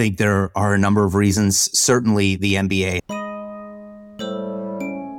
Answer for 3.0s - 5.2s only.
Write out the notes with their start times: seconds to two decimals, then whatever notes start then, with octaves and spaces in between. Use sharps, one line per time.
3.09 G#3 D#5 B5 D#6 D#7
4.19 A2 G3 A3 A4 C5 E6
4.81 C#4 D7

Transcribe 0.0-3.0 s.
think there are a number of reasons. Certainly, the NBA